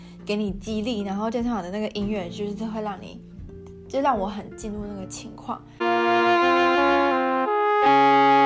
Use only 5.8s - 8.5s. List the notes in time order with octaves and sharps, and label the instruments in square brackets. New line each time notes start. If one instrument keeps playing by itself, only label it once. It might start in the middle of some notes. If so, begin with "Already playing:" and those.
Already playing: [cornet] A#3 [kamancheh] F4
[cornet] C4
C#4
C4
G#4
[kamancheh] C#4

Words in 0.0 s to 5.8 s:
给你激励。然后健身房的那个音乐就是会让你，就让我很进入那个情况。